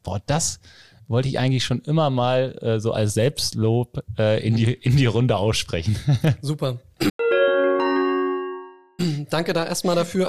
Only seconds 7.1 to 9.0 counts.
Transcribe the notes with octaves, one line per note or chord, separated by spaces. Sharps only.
A#4
F#4 C#5
C#4
F#4
C#4 A#5
F#4